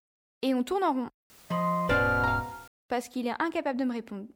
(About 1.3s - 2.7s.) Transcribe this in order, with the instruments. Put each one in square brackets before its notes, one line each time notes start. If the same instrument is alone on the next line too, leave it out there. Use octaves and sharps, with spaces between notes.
[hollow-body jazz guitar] F3 B5 [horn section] D#5 C6
[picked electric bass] D#1 G#2 C#4 [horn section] B2 [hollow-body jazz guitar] B4 C5 D5 [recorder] F6
[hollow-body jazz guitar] F5 A#5